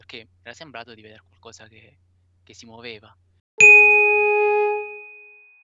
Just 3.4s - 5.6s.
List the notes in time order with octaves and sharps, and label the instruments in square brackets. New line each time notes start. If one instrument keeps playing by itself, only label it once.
[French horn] G#4 [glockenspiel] D#7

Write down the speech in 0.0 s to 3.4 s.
perché mi era sembrato di vedere qualcosa che, che si muoveva.